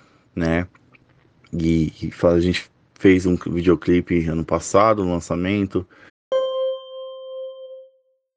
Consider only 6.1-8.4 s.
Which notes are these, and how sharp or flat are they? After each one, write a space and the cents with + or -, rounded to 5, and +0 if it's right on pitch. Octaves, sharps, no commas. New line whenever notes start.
C5 +5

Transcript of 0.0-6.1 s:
né? E, e a gente fez um videoclipe ano passado, um lançamento.